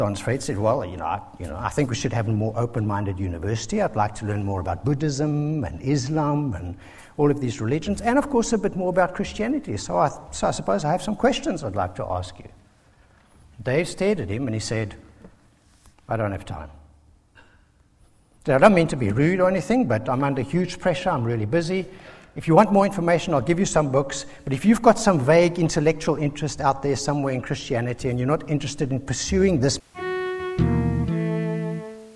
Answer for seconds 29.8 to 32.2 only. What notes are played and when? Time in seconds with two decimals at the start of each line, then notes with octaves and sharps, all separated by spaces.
29.97 F#4
30.58 D#2 B2 E3 A#3
31.08 E3 A3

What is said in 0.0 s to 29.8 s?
Don's friend said, Well, you know, I, you know, I think we should have a more open minded university. I'd like to learn more about Buddhism and Islam and all of these religions, and of course, a bit more about Christianity. So I, so I suppose I have some questions I'd like to ask you. Dave stared at him and he said, I don't have time. I don't mean to be rude or anything, but I'm under huge pressure. I'm really busy. If you want more information, I'll give you some books. But if you've got some vague intellectual interest out there somewhere in Christianity and you're not interested in pursuing this